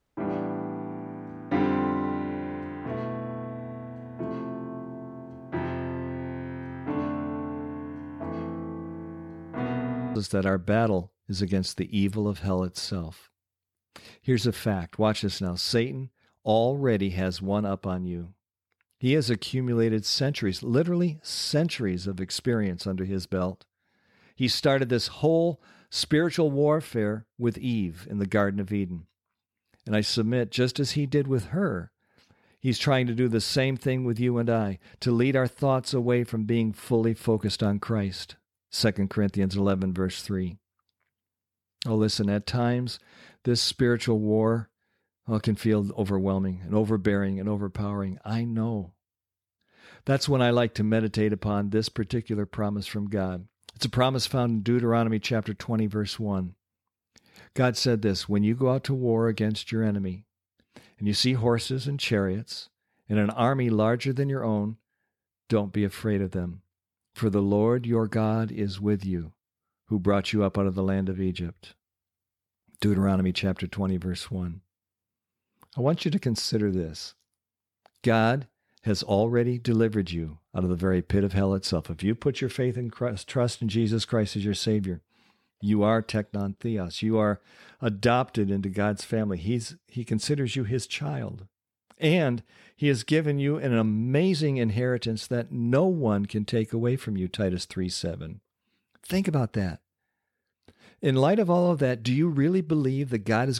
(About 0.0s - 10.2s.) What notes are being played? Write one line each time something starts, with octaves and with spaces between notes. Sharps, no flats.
A2 E3 G3 B3 D4
F2 D3 G3 C4 F4
B2 A3 E4
C3 F3 A3 E4
F2 C3 F3
F2 D3 A3 D4
F2 E3 A3 E4
C2 B2 B3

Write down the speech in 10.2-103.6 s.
us that our battle is against the evil of hell itself. Here's a fact. Watch this now. Satan already has one up on you. He has accumulated centuries, literally centuries of experience under his belt. He started this whole spiritual warfare with Eve in the Garden of Eden. And I submit, just as he did with her, he's trying to do the same thing with you and I, to lead our thoughts away from being fully focused on Christ. 2 Corinthians 11, verse 3. Oh, listen, at times, this spiritual war oh, can feel overwhelming and overbearing and overpowering. I know. That's when I like to meditate upon this particular promise from God. It's a promise found in Deuteronomy chapter 20, verse 1. God said this When you go out to war against your enemy, and you see horses and chariots, and an army larger than your own, don't be afraid of them. For the Lord your God is with you who brought you up out of the land of Egypt. Deuteronomy chapter 20, verse 1. I want you to consider this God has already delivered you out of the very pit of hell itself. If you put your faith and trust in Jesus Christ as your Savior, you are teknon theos. You are adopted into God's family. He's, he considers you his child. And he has given you an amazing inheritance that no one can take away from you, Titus 3 7. Think about that. In light of all of that, do you really believe that God is